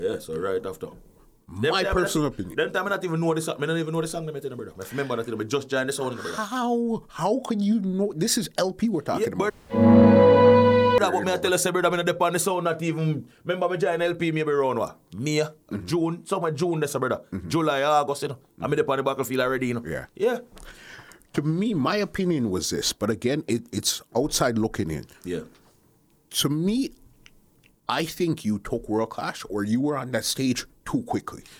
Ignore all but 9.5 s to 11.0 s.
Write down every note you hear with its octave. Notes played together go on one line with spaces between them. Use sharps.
G#2 E3 A#3 C#4 B4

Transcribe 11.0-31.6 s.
brother, but me I tell you, brother, me not depend on the sound, not even. Remember me join LP maybe around what? May, mm-hmm. June, somewhere June, that's brother. Mm-hmm. July, August, you know. I me depend on the battlefield already, you know. Yeah. Yeah. To me, my opinion was this, but again, it, it's outside looking in. Yeah. To me, I think you took World Clash or you were on that stage too quickly.